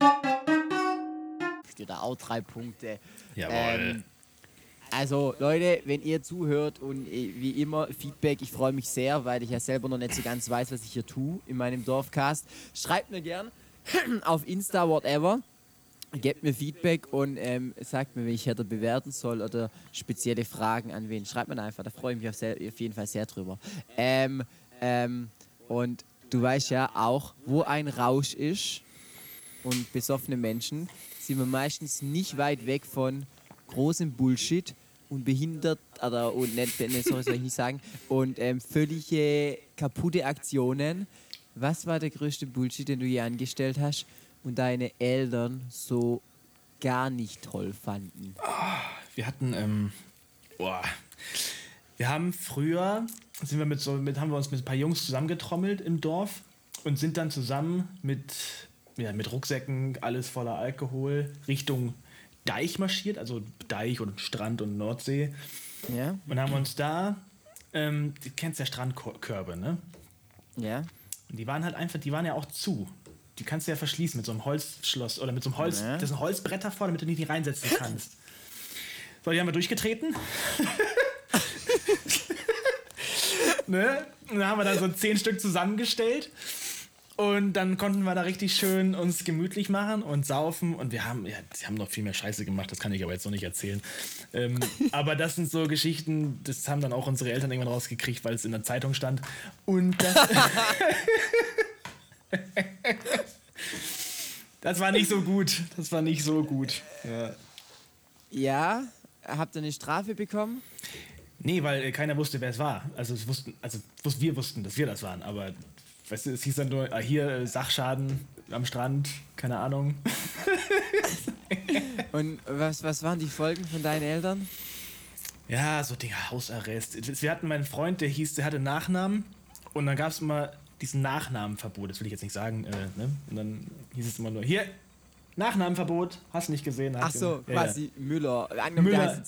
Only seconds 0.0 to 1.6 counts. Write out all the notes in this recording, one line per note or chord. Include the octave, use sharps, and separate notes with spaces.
C#4
C4
D#4
F#4
F4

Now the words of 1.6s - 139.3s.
ich dir da auch drei Punkte. Jawohl. Ähm, also Leute, wenn ihr zuhört und äh, wie immer Feedback, ich freue mich sehr, weil ich ja selber noch nicht so ganz weiß, was ich hier tue in meinem Dorfcast. Schreibt mir gern auf Insta, whatever. Gebt mir Feedback und ähm, sagt mir, wie ich hätte bewerten soll oder spezielle Fragen an wen. Schreibt mir einfach, da freue ich mich auf, sehr, auf jeden Fall sehr drüber. Ähm, ähm, und du weißt ja auch, wo ein Rausch ist und besoffene Menschen sind wir meistens nicht weit weg von großem Bullshit und behindert, oder und nicht, sorry, soll ich nicht sagen, und ähm, völlige kaputte Aktionen. Was war der größte Bullshit, den du je angestellt hast und deine Eltern so gar nicht toll fanden? wir hatten, ähm, boah, wir haben früher sind wir mit so, mit, haben wir uns mit ein paar Jungs zusammengetrommelt im Dorf und sind dann zusammen mit, ja, mit Rucksäcken, alles voller Alkohol, Richtung Deich marschiert, also Deich und Strand und Nordsee. Ja. Und haben uns da, ähm, du kennst ja Strandkörbe, ne? Ja. Und die waren halt einfach, die waren ja auch zu. Die kannst du ja verschließen mit so einem Holzschloss oder mit so einem Holz, Ja. das ist ein Holzbrett davor, damit du nicht reinsetzen kannst. So, die haben wir durchgetreten. ne? Und dann haben wir dann so zehn Stück zusammengestellt. Und dann konnten wir da richtig schön uns gemütlich machen und saufen. Und wir haben, ja, die haben noch viel mehr Scheiße gemacht, das kann ich aber jetzt noch nicht erzählen. Ähm, aber das sind so Geschichten, das haben dann auch unsere Eltern irgendwann rausgekriegt, weil es in der Zeitung stand. Und das, das war nicht so gut. Das war nicht so gut. Ja. Ja. Habt ihr eine Strafe bekommen? Nee, weil äh, keiner wusste, wer es war. Also, es wussten, also wir wussten, dass wir das waren, aber weißt du, es hieß dann nur, ah, hier äh, Sachschaden am Strand, keine Ahnung. Und was, was waren die Folgen von deinen Eltern? Ja, so Dinger, Hausarrest. Wir hatten meinen Freund, der hieß, der hatte Nachnamen und dann gab es immer diesen Nachnamenverbot, das will ich jetzt nicht sagen, äh, ne? Und dann hieß es immer nur, hier, Nachnamenverbot, hast du nicht gesehen? Ach so, du- ja, ja. quasi Müller. Angenommen, heißt Müller, Müller.